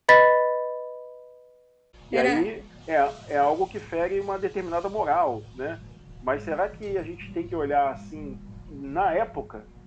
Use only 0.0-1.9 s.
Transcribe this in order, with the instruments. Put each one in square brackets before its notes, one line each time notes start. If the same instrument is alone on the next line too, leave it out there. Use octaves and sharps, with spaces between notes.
[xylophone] B4 D#5 B5 A6 B6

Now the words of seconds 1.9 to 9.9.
E Era... aí é, é algo que fere uma determinada moral, né? Mas será que a gente tem que olhar assim na época?